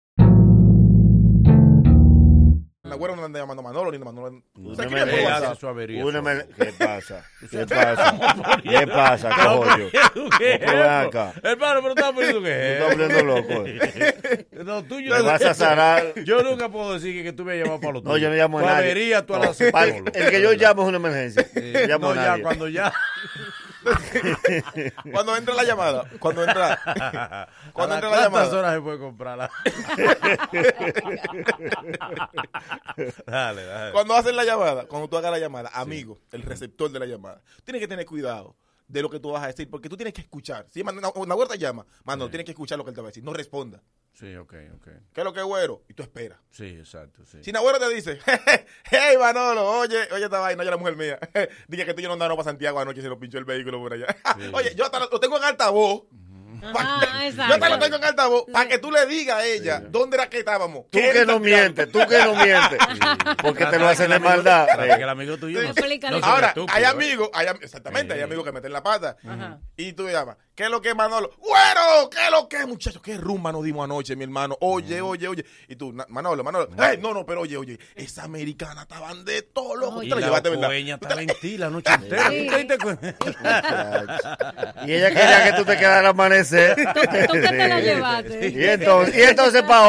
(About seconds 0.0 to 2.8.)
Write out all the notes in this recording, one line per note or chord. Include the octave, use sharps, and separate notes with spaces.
A#1 A2 E3 F#3
F1 D#3 A3
A#1 D#2